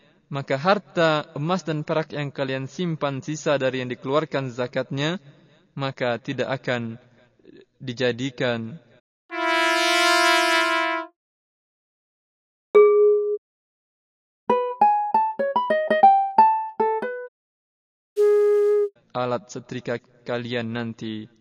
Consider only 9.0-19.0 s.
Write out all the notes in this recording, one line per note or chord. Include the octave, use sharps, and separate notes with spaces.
E4 F4
G#4
B4
G#5
A5
C#5
B5
D#5
D#5
G5
A5
A4
B4
G#4